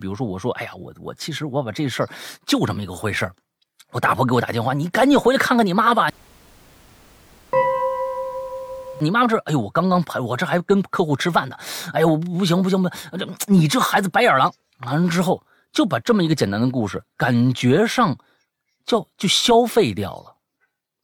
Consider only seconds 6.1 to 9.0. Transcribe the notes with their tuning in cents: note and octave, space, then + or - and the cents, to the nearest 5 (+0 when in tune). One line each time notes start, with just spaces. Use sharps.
C5 +0 B5 -5